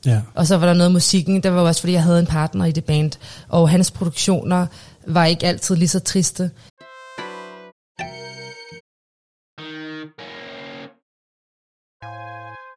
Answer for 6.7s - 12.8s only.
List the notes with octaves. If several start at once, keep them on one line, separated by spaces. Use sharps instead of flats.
C5 E5
F#3 D4 E4 B4 B5
C2 F#4 A#4 E5 G5 A5 G6 C#7
D#3
A#3 C#4
A2 C5 F5 G#5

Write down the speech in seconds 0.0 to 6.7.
Ja. Og så var der noget musikken, det var også fordi, jeg havde en partner i det band, og hans produktioner var ikke altid lige så triste,